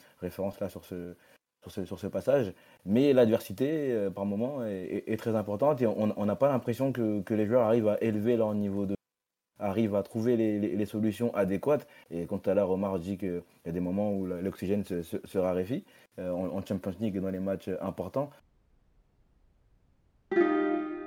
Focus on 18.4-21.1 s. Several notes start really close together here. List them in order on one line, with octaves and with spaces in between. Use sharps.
G4 F4 D#4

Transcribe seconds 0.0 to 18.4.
référence là sur ce, sur ce, passage. Mais l'adversité, euh, par moment, est, très importante et on n'a pas l'impression que, les joueurs arrivent à élever leur niveau de arrivent à trouver les, solutions adéquates. Et quand à l'heure, Omar dit qu'il y a des moments où l'oxygène se, raréfie euh, en, Champions League et dans les matchs importants.